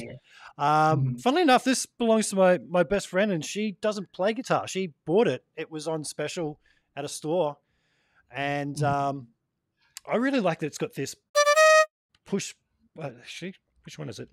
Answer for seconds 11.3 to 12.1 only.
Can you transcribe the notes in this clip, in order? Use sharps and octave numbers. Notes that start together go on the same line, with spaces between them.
D5
D5
D#5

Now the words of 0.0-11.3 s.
yeah, yeah. Um, Mhm. Funnily enough, this belongs to my, my best friend, and she doesn't play guitar. She bought it. It was on special at a store, and Mhm. um, I really like that it's got this